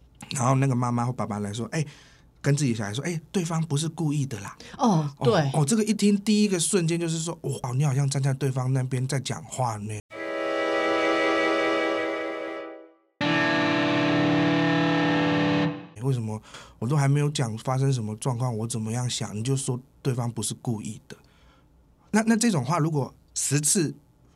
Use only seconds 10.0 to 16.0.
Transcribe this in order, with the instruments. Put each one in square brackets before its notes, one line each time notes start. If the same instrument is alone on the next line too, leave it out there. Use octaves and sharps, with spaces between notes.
[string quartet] E4 G4 G#4 B4 C#5 D#5
[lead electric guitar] E3 D4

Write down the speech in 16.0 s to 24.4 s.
为什么我都还没有讲发生什么状况，我怎么样想，你就说对方不是故意的？那那这种话，如果十次